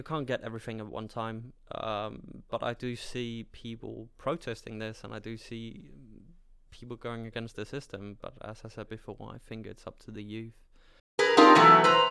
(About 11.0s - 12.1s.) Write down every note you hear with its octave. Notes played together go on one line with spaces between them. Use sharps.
G#4 A#4 B4
C4 D4 D#4 F4 G4 A#4
B2 E3 F#3 A3 B3
B4 C5 A#5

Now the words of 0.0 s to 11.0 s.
can't get everything at one time. Um, but I do see people protesting this, and I do see people going against the system. But as I said before, I think it's up to the youth